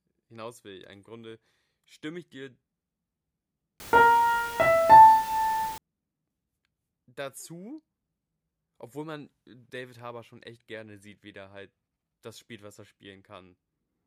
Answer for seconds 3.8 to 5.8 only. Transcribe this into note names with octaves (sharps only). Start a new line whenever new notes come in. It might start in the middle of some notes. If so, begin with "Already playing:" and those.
A#4
E5
A5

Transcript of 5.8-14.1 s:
dazu, obwohl man David Harbour schon echt gerne sieht, wie der halt das spielt, was er spielen kann.